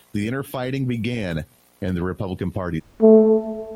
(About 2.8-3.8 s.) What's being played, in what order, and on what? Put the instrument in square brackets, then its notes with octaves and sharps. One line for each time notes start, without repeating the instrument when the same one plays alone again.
[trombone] A3